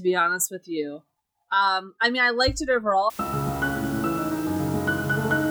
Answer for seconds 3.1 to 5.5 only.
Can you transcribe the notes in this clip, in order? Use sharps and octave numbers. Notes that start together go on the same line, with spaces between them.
C#2 E6
C#3
C#2
C#4 F#6
A2
A2
E3 E6
D#4
D#4
F#2
C#3
G#3
E3 F#6
C#3
F#6
A3
D#4 F#6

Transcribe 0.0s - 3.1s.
be honest with you. Um I mean I liked it overall.